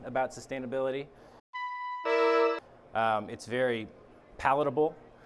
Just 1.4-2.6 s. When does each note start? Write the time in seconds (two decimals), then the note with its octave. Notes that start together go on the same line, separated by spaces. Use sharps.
1.55 B5
2.05 E4 A#4 D5 E6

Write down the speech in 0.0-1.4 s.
about sustainability.